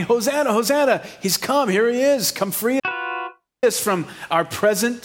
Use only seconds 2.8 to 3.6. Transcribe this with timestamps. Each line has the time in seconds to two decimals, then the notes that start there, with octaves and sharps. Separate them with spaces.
2.85 F#4
2.88 B4
2.91 F4